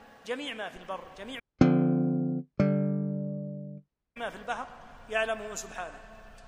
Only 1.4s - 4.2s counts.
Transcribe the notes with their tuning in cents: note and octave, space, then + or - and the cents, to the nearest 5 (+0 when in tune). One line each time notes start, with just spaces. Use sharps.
D3 +0 F3 +0 C4 -40
D3 +0 G3 +0